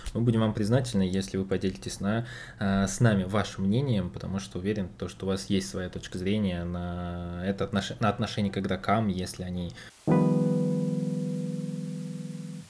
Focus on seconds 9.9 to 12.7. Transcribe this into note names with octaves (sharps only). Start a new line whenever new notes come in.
D#3 F3 G3 B3 B4